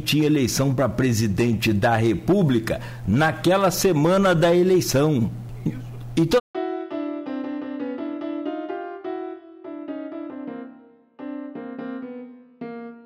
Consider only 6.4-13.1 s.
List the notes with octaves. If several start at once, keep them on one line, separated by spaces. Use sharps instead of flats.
E4 F#4
D4 E4
C4 D4
C4 D4
C4 D4
B3 C#4
D4 E4
D4 E4
D#4 F4
F4 G4
E4 F#4
D4 E4
C#4 D#4
D4 E4
C4 D4
A#3 C4
C4 D4
A#3 C4
A#3 C4
B3
A#3